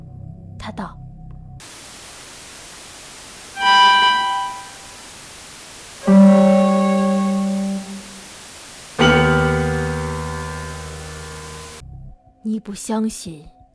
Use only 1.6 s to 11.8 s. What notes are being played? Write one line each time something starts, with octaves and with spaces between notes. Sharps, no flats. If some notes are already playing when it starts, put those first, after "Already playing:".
G5 B5
G3 C#5
D#2 B3 G4 F6 C#7 F#7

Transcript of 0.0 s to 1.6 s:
他道